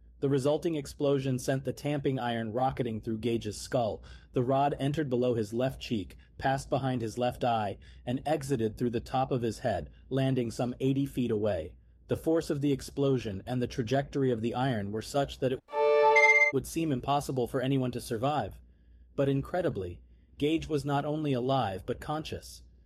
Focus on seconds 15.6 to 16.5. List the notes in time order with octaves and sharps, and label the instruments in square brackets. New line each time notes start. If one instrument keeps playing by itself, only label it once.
[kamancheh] A4 D5
[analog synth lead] C7